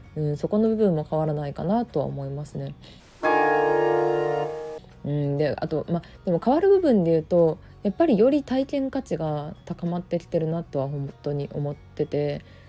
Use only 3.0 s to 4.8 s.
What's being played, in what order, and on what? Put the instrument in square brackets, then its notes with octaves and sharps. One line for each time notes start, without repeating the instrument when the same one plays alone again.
[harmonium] D3 F4 A#5 [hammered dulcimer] D#3 G#5 D6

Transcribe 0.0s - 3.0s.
うん、そこの部分も変わらないかなとは思いますね。